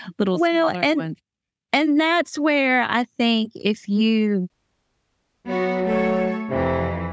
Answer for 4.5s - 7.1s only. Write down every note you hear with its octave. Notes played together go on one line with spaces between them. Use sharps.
F#3 B3 F#4
A3 A4 C#5
F2 C3 E3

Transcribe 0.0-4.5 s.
little well, and, ones. And that's where I think if you